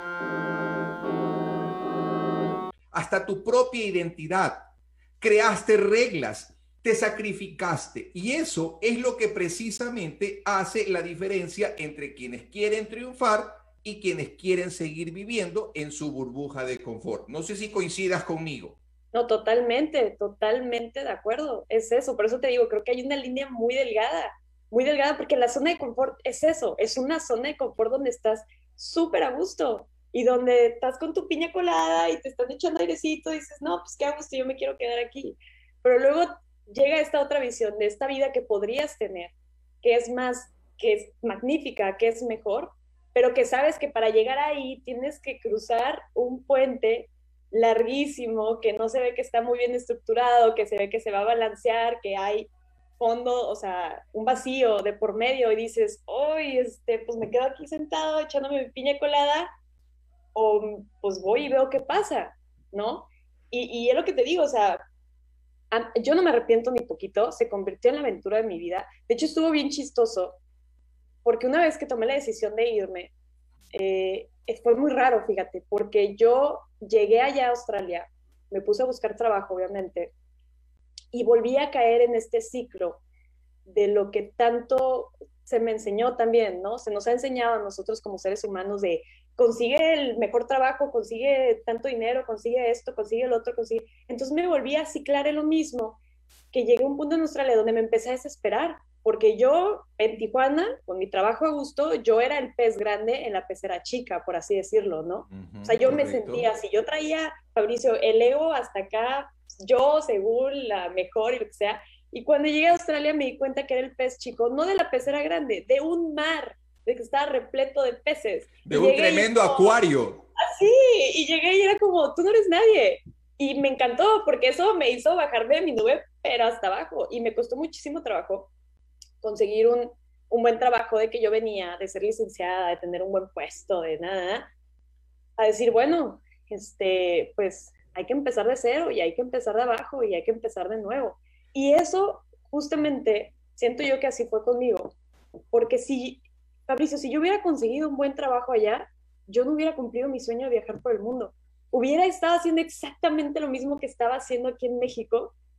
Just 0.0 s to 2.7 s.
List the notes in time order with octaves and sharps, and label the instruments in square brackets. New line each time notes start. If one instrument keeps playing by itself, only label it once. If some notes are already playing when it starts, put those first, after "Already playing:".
Already playing: [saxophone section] F3
[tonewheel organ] E3 A3 C4 D#4 G4
[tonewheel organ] E3 A3 C4 D#4 G4 [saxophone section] F#3
[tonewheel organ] E3 A3 C4 D#4 G4